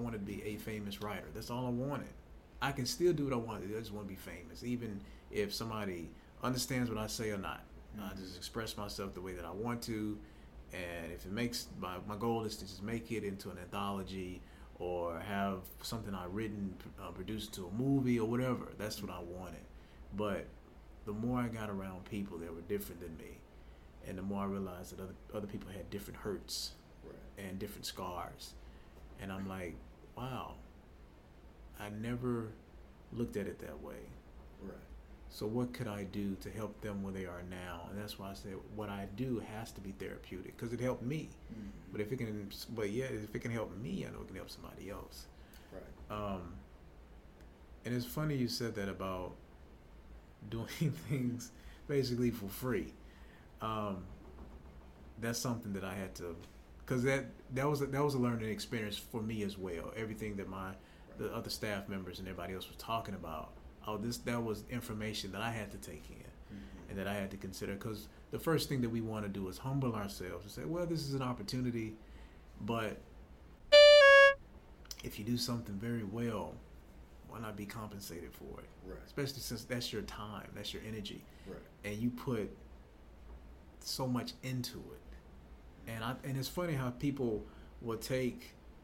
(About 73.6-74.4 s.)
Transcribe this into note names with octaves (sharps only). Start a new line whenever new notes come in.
D5
C#5